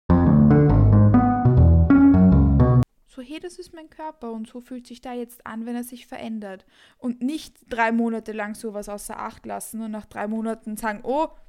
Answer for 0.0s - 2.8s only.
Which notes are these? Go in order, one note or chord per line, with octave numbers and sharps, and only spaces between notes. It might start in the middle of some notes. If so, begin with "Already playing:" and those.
F2
D2
D3
G#1
G#2
B3
B2
E2
C#4
F#2
C#2
B2